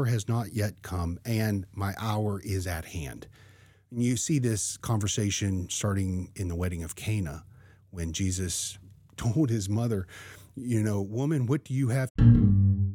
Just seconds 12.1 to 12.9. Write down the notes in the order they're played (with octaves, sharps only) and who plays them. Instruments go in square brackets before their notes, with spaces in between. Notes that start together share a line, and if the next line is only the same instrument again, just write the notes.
[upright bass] A#2
G2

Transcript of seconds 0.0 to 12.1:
has not yet come and my hour is at hand. And you see this conversation starting in the wedding of Cana when Jesus told his mother, you know, woman, what do you have